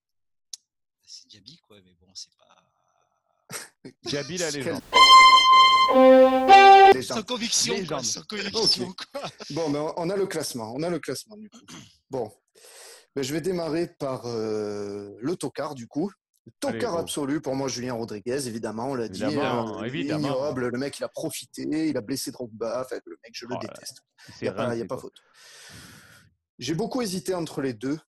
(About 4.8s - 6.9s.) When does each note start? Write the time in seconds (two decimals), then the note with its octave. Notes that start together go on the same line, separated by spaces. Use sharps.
4.95 C6
5.53 C6
5.93 C4
6.49 G4